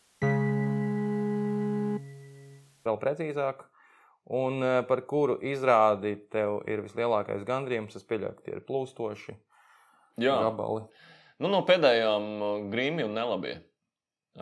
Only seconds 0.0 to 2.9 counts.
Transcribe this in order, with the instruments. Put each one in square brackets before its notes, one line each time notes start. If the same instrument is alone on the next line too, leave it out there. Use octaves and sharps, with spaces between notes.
[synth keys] C#3 B6 [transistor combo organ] G#3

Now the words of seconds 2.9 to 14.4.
vēl precīzāk. Un eh, par kuru izrādi tev ir vislielākais gandrījums? Es pieļauju, ka tie ir plūstoši Jā, gabali. nu, no pēdējām uh, grīmi un nelabie. Uh,